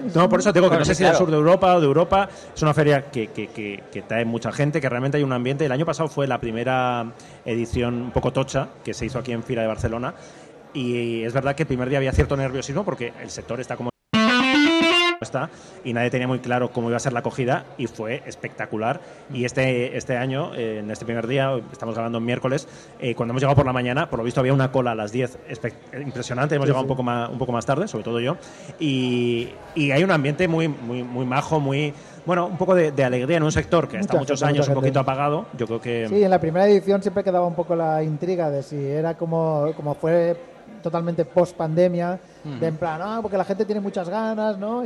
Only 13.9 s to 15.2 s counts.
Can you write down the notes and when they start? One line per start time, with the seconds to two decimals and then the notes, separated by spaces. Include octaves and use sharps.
14.14 A3
14.28 B3
14.40 C4
14.53 D4
14.66 E4
14.82 E4
14.90 F4